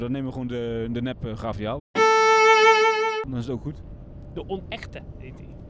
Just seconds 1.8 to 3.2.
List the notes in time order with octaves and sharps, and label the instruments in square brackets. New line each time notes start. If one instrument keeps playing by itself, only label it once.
[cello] A4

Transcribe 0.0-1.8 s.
Dan nemen we gewoon de, de nep gaviaal.